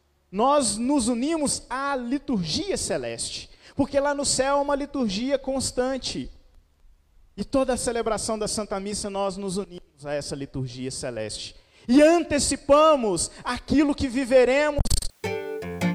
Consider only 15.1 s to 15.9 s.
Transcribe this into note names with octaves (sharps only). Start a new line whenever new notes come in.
D4 G4 A4
F2
F3 A#3 D4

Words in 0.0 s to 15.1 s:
Nós nos unimos à liturgia celeste, porque lá no céu é uma liturgia constante. E toda a celebração da Santa Missa nós nos unimos a essa liturgia celeste. E antecipamos aquilo que viveremos